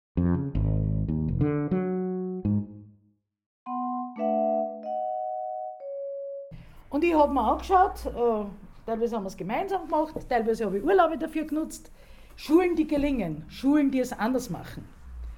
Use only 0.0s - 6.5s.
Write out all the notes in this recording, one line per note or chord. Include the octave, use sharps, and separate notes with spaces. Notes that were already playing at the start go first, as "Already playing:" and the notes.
F2
C#3
G#1
D#2
F1
D3
F#3
G#2
B3 F#5 C6
A3 D4 B4 E5 F#5
D#5 F#5
C#5